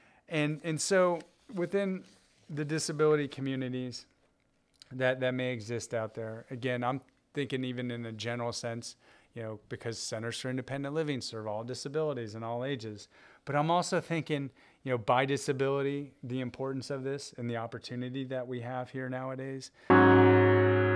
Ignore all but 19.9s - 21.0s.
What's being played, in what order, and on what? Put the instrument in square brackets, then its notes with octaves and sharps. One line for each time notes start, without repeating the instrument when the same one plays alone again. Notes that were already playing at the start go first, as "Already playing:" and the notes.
Already playing: [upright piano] G#2 F#3 C#4 F#4 C#5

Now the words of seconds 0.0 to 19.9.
And and so within the disability communities that that may exist out there again i'm thinking even in a general sense you know, because Centers for Independent Living serve all disabilities and all ages. But I'm also thinking, you know, by disability, the importance of this and the opportunity that we have here nowadays.